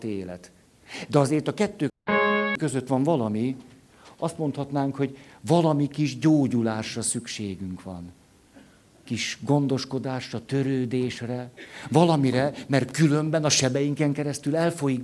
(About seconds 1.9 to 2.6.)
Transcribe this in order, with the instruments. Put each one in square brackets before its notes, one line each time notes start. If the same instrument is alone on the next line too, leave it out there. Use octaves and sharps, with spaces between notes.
[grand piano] G#3 [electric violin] C#5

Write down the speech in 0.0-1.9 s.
élet. De azért a kettő